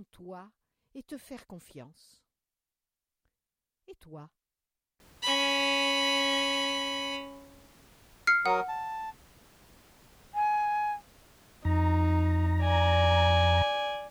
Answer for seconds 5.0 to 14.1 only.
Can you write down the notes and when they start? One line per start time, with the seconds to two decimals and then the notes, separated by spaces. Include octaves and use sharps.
5.22 C#4 B5
8.27 F6 C7 C#7
8.46 F#3 A#4 F#5 D#6
8.68 A5
10.35 G#5
11.65 F2 D#4 A#5
12.61 D5 G#5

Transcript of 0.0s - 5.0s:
toi et te faire confiance. Et toi